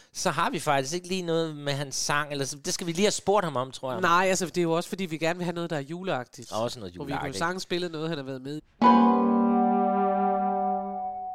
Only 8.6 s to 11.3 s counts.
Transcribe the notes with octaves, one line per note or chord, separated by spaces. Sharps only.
G3 A#3 C#4 B4 C5 F#5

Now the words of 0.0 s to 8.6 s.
så har vi faktisk ikke lige noget med hans sang. Eller, så, det skal vi lige have spurgt ham om, tror jeg. Nej, altså det er jo også fordi, vi gerne vil have noget, der er juleagtigt. Også noget Og vi juleagtigt. jo sagtens spille noget, han har været med